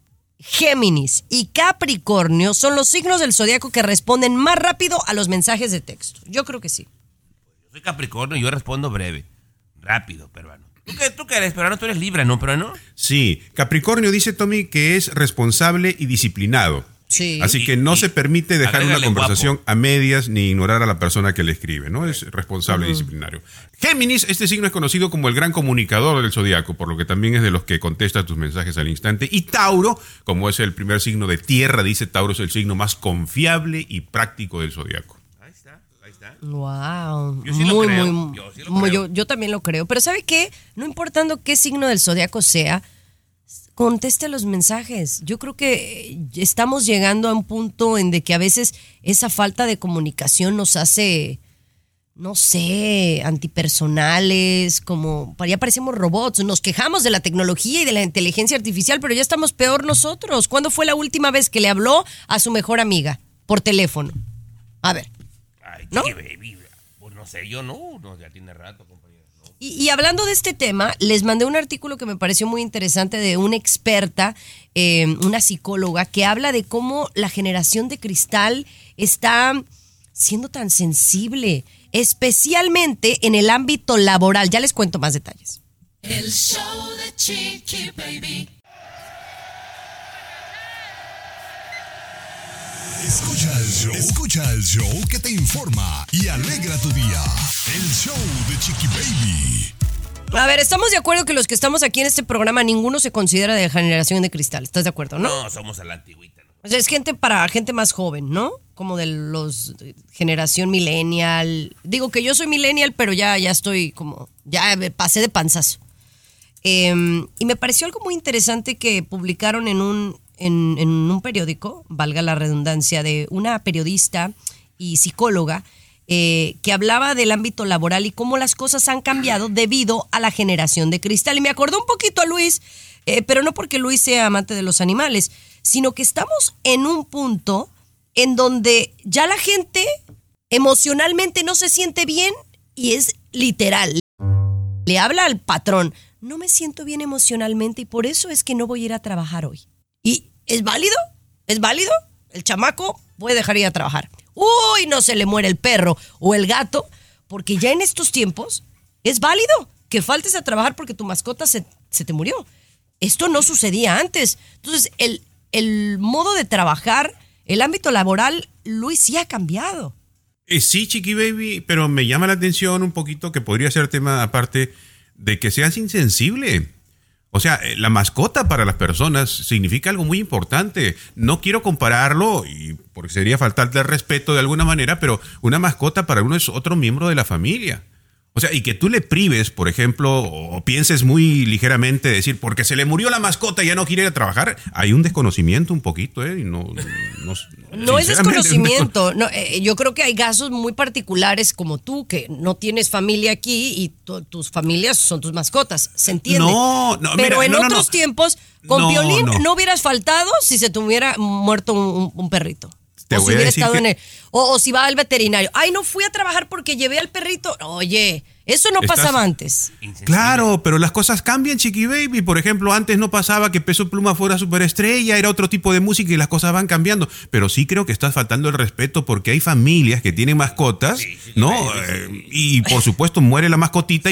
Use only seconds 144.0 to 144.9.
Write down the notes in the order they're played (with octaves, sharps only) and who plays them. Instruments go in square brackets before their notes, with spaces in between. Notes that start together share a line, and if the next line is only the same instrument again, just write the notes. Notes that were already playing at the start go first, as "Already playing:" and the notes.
[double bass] G2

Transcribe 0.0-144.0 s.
Géminis y Capricornio son los signos del zodiaco que responden más rápido a los mensajes de texto. Yo creo que sí. Yo soy Capricornio y yo respondo breve, rápido, peruano. ¿Tú qué, tú qué eres, peruano? Tú eres Libra, ¿no, peruano? Sí, Capricornio dice Tommy que es responsable y disciplinado. Sí. Así que no Y- se permite dejar una conversación a medias ni ignorar a la persona que le escribe, ¿no? Es responsable y disciplinario. Géminis, este signo es conocido como el gran comunicador del zodiaco, por lo que también es de los que contesta tus mensajes al instante. Y Tauro, como es el primer signo de tierra, dice Tauro es el signo más confiable y práctico del zodiaco. Ahí está, ahí está. Wow. Yo sí lo muy, creo, muy. yo sí lo muy- creo. yo, yo también lo creo. Pero ¿sabe qué? No importando qué signo del zodiaco sea, conteste los mensajes. Yo creo que eh, estamos llegando a un punto en de que a veces esa falta de comunicación nos hace, no sé, antipersonales, como ya parecemos robots. Nos quejamos de la tecnología y de la inteligencia artificial, pero ya estamos peor nosotros. ¿Cuándo fue la última vez que le habló a su mejor amiga por teléfono? A ver. Ay, ¿No? chiqui baby. Pues no sé, yo no, no, ya tiene rato. Y, hablando de este tema, les mandé un artículo que me pareció muy interesante de una experta, eh, una psicóloga, que habla de cómo la generación de cristal está siendo tan sensible, especialmente en el ámbito laboral. Ya les cuento más detalles. El show de Chiqui Baby. Escucha el show. Escucha el show que te informa y alegra tu día. El show de Chiqui Baby. A ver, estamos de acuerdo que los que estamos aquí en este programa, ninguno se considera de generación de cristal. ¿Estás de acuerdo, no? No, somos a la antigüita. ¿no? O sea, es gente para gente más joven, ¿no? Como de los de generación millennial. Digo que yo soy millennial, pero ya, ya estoy como, ya me pasé de panzazo. Eh, y me pareció algo muy interesante que publicaron en un, en, un periódico, valga la redundancia, de una periodista y psicóloga eh, que hablaba del ámbito laboral y cómo las cosas han cambiado debido a la generación de cristal. Y me acordó un poquito a Luis, eh, pero no porque Luis sea amante de los animales, sino que estamos en un punto en donde ya la gente emocionalmente no se siente bien y es literal,